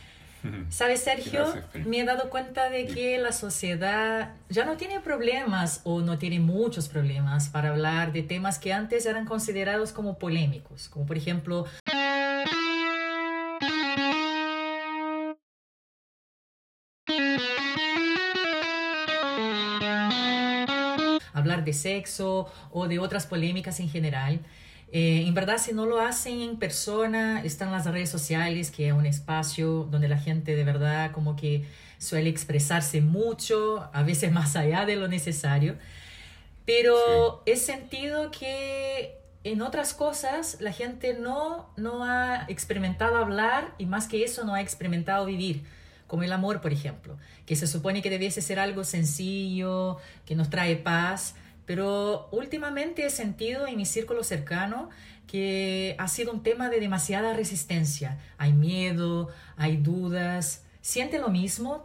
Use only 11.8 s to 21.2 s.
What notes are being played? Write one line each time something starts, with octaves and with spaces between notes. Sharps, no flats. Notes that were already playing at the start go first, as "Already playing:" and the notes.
D#4
C#4
D#4
E4
C#4
D#4
C#4
C#4
D#4
D#4
C#4
B3
C#4
D#4
E4
F#4
F#4
E4
D#4
E4
D#4
D#4
C#4
A3
G#3
G#3
B3
C#4
D#4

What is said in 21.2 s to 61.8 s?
hablar de sexo o de otras polémicas en general. Eh, en verdad, si no lo hacen en persona, están las redes sociales, que es un espacio donde la gente de verdad como que suele expresarse mucho, a veces más allá de lo necesario. Pero he sentido que en otras cosas la gente no, no ha experimentado hablar y más que eso no ha experimentado vivir, como el amor, por ejemplo, que se supone que debiese ser algo sencillo, que nos trae paz, pero últimamente he sentido en mi círculo cercano que ha sido un tema de demasiada resistencia. Hay miedo, hay dudas. ¿Siente lo mismo?